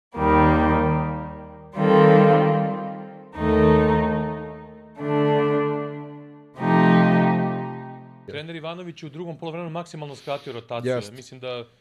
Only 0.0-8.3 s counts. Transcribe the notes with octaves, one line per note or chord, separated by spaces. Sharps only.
D#2 D#3 G3 A#3
D#3 G3 C4 F4 A4
D#2 D#3 A3 D#4 A4
D3 A3 D4
C3 F3 A3 D#4 G4